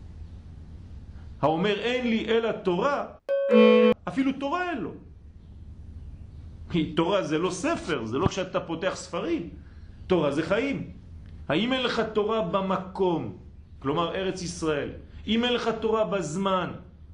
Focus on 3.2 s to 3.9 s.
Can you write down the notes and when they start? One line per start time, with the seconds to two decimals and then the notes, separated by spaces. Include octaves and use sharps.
3.29 C#5
3.51 A3 B4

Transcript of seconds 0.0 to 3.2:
האומר אין לי אלא תורה,